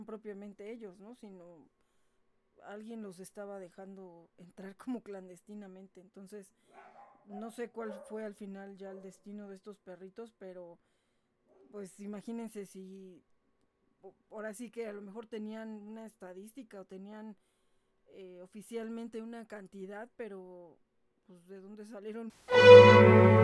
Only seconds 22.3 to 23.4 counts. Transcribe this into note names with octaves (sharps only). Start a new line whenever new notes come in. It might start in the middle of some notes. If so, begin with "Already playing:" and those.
G#2 F#3 A3 B4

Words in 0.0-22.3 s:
propiamente ellos, ¿no? Sino alguien los estaba dejando entrar como clandestinamente. Entonces, no sé cuál fue al final ya el destino de estos perritos, pero pues imagínense si ahora sí que a lo mejor tenían una estadística o tenían eh, oficialmente una cantidad, pero pues de dónde salieron